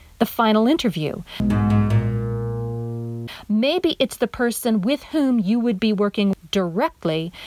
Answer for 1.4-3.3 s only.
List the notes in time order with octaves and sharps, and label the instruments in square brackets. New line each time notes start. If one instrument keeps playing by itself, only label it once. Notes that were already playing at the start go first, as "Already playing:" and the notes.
Already playing: [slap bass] B1 B2 G#3
[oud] G#2
G#2
A#2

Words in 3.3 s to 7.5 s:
Maybe it's the person with whom you would be working directly,